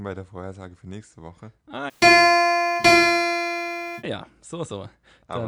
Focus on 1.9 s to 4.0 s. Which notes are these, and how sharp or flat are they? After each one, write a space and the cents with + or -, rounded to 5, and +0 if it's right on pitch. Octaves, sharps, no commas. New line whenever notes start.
F4 -20
F4 -30